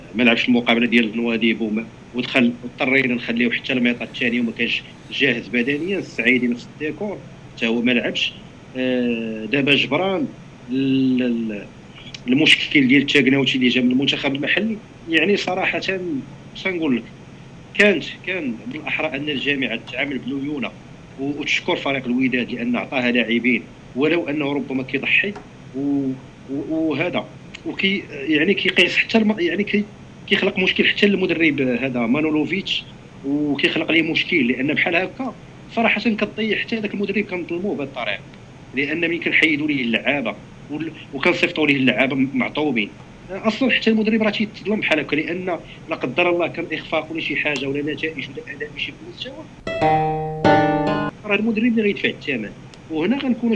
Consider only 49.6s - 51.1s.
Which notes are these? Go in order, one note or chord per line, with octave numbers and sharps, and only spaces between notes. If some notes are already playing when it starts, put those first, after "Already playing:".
E5
D#3
D#3 D4 A4
G#3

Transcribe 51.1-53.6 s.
راه المدرب اللي غيدفع الثمن. وهنا غنكونوا